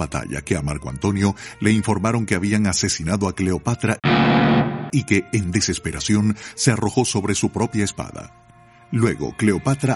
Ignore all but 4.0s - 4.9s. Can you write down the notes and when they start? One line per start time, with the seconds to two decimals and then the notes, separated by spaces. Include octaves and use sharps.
4.05 D2 A#2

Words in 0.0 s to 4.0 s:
batalla que a Marco Antonio le informaron que habían asesinado a Cleopatra